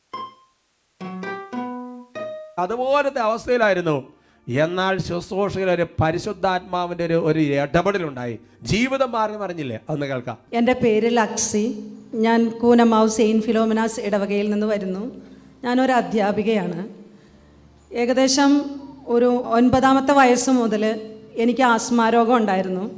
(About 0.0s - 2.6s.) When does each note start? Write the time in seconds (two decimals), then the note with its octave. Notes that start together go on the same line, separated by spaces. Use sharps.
0.13 C6
1.01 F#3
1.23 G4
1.53 B3
2.15 D#5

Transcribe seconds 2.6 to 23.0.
അതുപോലത്തെ അവസ്ഥയിലായിരുന്നു. എന്നാൽ ശുശ്രൂഷയിൽ ഒരു പരിശുദ്ധാത്മാവിന്റെ ഒരു ഒരു ഇടപെടലുണ്ടായി. ജീവിതം മാറി പറഞ്ഞില്ലേ? അതൊന്ന് കേൾക്കാം. എന്റെ പേര് ലക്സി. ഞാൻ കൂനമാവ് സെയിന്റ് ഫിലോമിനാസ് ഇടവകയിൽ നിന്ന് വരുന്നു. ഞാനൊരു അധ്യാപികയാണ്. ഏകദേശം ഒരു ഒൻപതാമത്തെ വയസ്സ് മുതൽ എനിക്ക് ആസ്മാരോഗം ഉണ്ടായിരുന്നു.